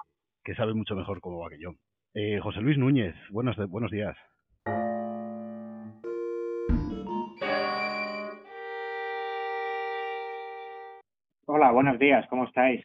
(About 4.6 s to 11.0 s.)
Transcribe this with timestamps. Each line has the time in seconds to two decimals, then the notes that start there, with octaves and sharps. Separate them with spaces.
4.66 A2 F4 G#4 D5 A#6
6.04 F4 A#4
6.69 A#3 D4 E4
6.90 G3 A4
7.07 G#3 F4 A#5
7.41 G#3 D4 F#4 G4 C#5 D7
8.49 G4 A#4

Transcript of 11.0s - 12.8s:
Hola, buenos días, ¿cómo estáis?